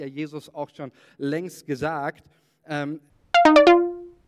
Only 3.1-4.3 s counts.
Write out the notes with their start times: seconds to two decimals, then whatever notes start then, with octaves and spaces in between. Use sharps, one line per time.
3.34 F5
3.45 D#4
3.56 D5
3.67 F4